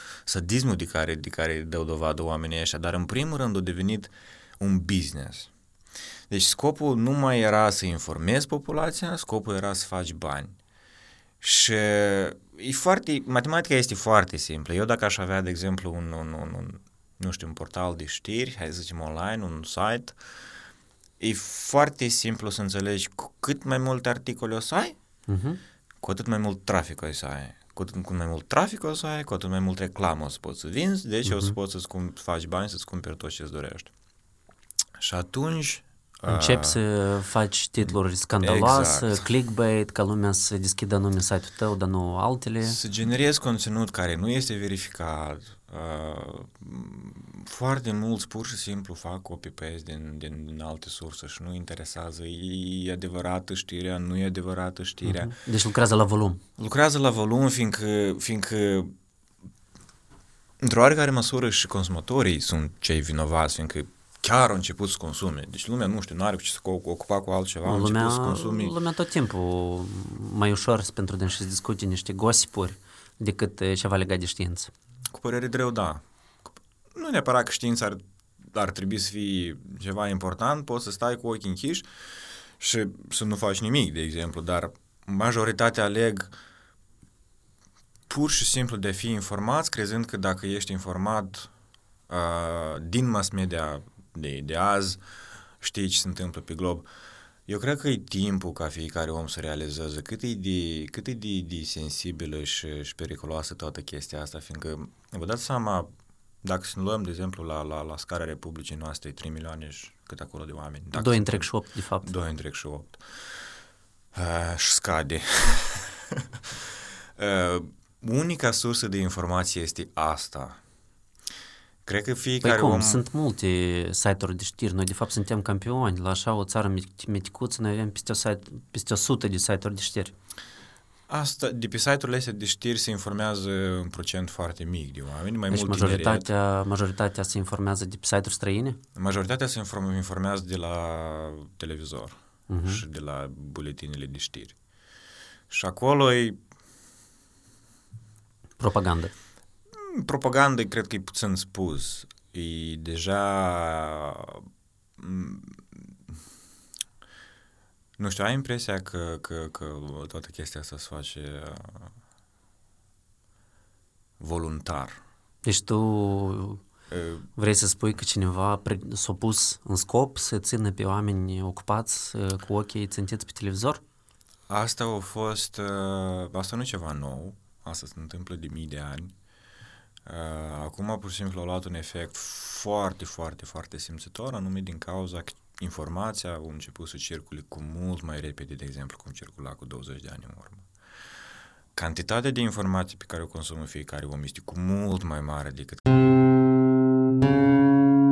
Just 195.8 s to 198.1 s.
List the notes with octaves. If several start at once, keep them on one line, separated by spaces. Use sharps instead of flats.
C3
C#3